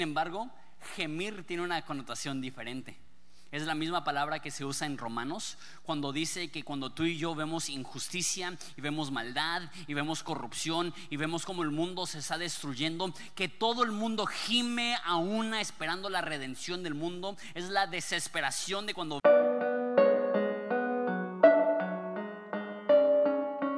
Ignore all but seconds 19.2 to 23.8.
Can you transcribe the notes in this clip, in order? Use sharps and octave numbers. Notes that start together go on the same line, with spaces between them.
B3 D5
B3
G#3 C#5
G#3
B3
F#3
D4 E5
F#3
G#3
G#3
C#4 D5
C#4
C#4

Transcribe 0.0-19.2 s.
embargo, gemir tiene una connotación diferente. Es la misma palabra que se usa en Romanos cuando dice que cuando tú y yo vemos injusticia y vemos maldad y vemos corrupción y vemos como el mundo se está destruyendo, que todo el mundo gime a una esperando la redención del mundo. Es la desesperación de cuando